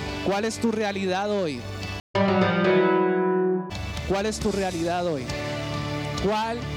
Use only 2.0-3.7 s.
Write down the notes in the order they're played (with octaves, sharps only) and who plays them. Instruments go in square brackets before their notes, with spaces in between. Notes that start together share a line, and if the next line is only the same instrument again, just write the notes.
[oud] G3
F#3
F3 G3
E3 F#3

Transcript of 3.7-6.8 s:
¿Cuál es tu realidad hoy? ¿Cuál